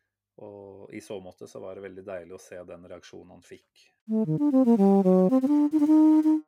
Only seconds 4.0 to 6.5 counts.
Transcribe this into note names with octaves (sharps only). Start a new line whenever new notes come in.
A3
D#3
D4
C4
A#3
G3
F#3
C4
C4
D4
D#4
D4
D#4
D#4